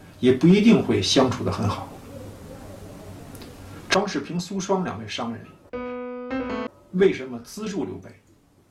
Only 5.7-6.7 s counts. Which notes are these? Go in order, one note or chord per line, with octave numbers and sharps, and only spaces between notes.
B3
C4
B3
A3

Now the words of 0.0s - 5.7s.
也不一定会相处的很好。张世平、苏双两位商人